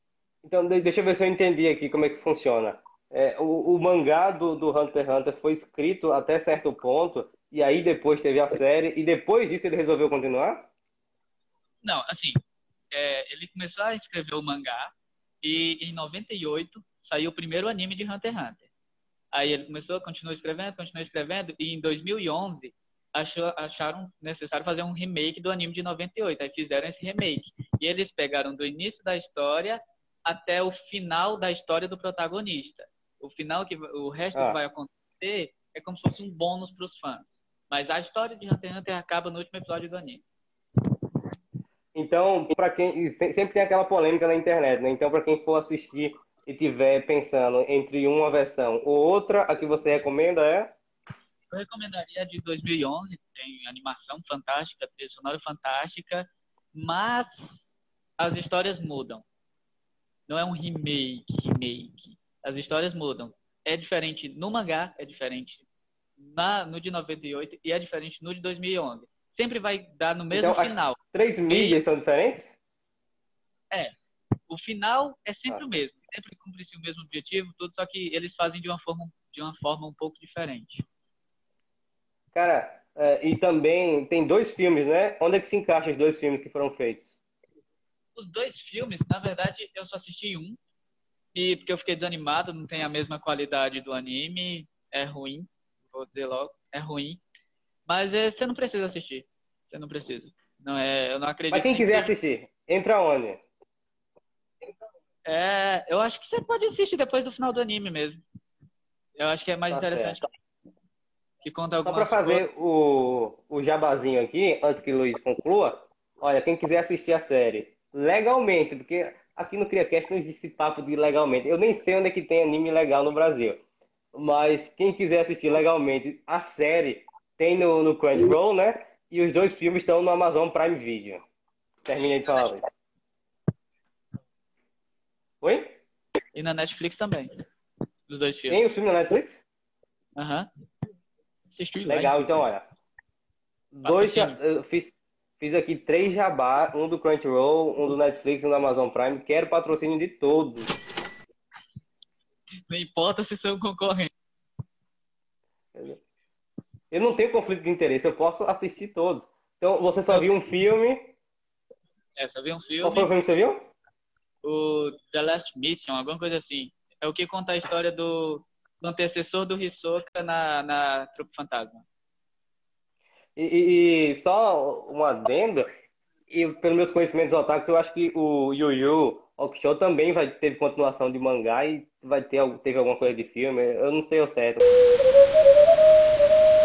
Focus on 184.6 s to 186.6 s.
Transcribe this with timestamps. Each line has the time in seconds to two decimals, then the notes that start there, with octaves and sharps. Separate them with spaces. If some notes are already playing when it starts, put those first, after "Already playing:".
Already playing: B4
184.99 C#5
185.03 C5
185.13 C#5
185.34 D#5
185.44 C#5
185.55 D5
185.66 E5
185.76 D#5
186.18 D5
186.29 D#5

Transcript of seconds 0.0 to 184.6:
Então, deixa eu ver se eu entendi aqui como é que funciona. É, o, o, mangá do, do Hunter x Hunter foi escrito até certo ponto, e aí depois teve a série, e depois disso ele resolveu continuar? Não, assim, é, ele começou a escrever o mangá e em 98 saiu o primeiro anime de Hunter x Hunter. Aí ele começou, continuou escrevendo, continuou escrevendo e em 2011 achou, acharam necessário fazer um remake do anime de 98. Aí fizeram esse remake. E eles pegaram do início da história até o final da história do protagonista. O final que o resto ah. que vai acontecer é como se fosse um bônus para os fãs. Mas a história de Hunter x Hunter acaba no último episódio do anime. Então, para quem sempre tem aquela polêmica na internet, né? Então, para quem for assistir e tiver pensando entre uma versão ou outra, a que você recomenda é? Eu recomendaria a de 2011, tem animação fantástica, trilha sonora fantástica, mas as histórias mudam. Não é um remake, remake. As histórias mudam. É diferente no mangá, é diferente na, no de 98 e é diferente no de 2011 sempre vai dar no mesmo então, final. três mídias e... são diferentes? É. O final é sempre ah. o mesmo. Sempre cumpre o mesmo objetivo, tudo, só que eles fazem de uma forma, de uma forma um pouco diferente. Cara, é, e também tem dois filmes, né? Onde é que se encaixa os dois filmes que foram feitos? Os dois filmes, na verdade, eu só assisti um. E porque eu fiquei desanimado, não tem a mesma qualidade do anime, é ruim, vou dizer logo, é ruim. Mas é, você não precisa assistir. Você não precisa. Não é, eu não acredito. Mas quem quiser que... assistir, entra onde? É, eu acho que você pode assistir depois do final do anime mesmo. Eu acho que é mais Tá interessante certo. que conta Só para fazer o, o jabazinho aqui, antes que o Luiz conclua, olha, quem quiser assistir a série legalmente, porque aqui no CriaCast não existe papo de legalmente. Eu nem sei onde é que tem anime legal no Brasil. Mas quem quiser assistir legalmente a série, tem no, no Crunchyroll, né? E os dois filmes estão no Amazon Prime Video. Terminei de falar, Luiz. Oi? E na Netflix também. Dos dois filmes. Tem o filme na Netflix? Aham. Assistiu lá. Legal, então olha. Dois, eu fiz, fiz aqui três jabá, um do Crunchyroll, um do Netflix, um do Amazon Prime. Quero patrocínio de todos. Não importa se são concorrentes. Eu não tenho conflito de interesse, eu posso assistir todos. Então, você só viu um filme. É, só vi um Qual filme, foi o filme que você viu? O The Last Mission, alguma coisa assim. É o que conta a história do, do antecessor do Hisoka na, na Trupe Fantasma. E, e- só um adendo, e pelos meus conhecimentos otakus, eu acho que o Yu Yu Hakusho também vai teve continuação de mangá e vai ter teve alguma coisa de filme. Eu não sei o certo,